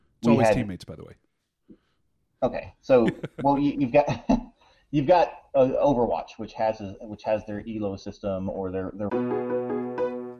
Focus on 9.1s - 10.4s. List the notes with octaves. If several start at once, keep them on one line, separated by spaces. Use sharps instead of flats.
B2 B3 B4
G#4
B4
G#4
B4